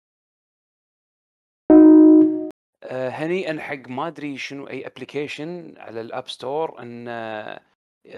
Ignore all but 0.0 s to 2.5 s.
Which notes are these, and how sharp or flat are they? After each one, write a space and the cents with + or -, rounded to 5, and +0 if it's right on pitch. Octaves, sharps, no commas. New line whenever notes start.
D#4 +0 F#4 -20